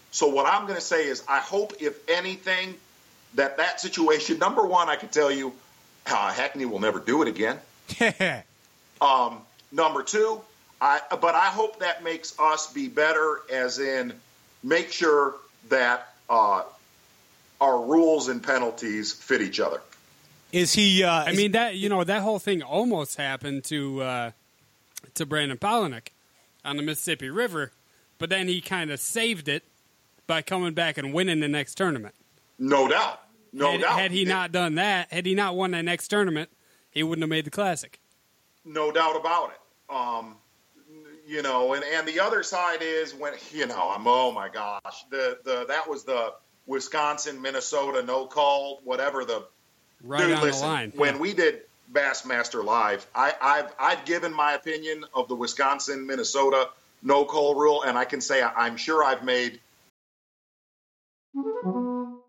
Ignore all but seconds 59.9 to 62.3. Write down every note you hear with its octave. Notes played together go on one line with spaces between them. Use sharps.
C#4
A4
B4
F#3
B3